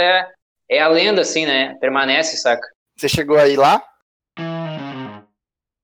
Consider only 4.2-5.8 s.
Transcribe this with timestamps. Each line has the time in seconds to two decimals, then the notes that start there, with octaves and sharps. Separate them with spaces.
4.38 E3
4.65 D#3
4.78 C#3
4.92 C3
5.05 G#2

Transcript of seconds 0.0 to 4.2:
é, é a lenda, assim, né, permanece, saca? Você chegou aí lá?